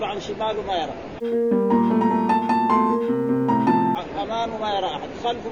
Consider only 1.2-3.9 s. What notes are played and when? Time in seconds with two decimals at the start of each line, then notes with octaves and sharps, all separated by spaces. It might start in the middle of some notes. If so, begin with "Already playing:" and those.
Already playing: A#3
1.32 A#3
1.51 G3
1.70 A#2 A#5
1.90 A3
2.01 A#5
2.11 A3
2.29 A#2 A5
2.49 A#2 A5
2.70 A3 C6
2.89 A#3
3.08 C3
3.29 C3
3.48 A2 A#5
3.67 F3 A5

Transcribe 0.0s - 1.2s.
عن شماله ما يرى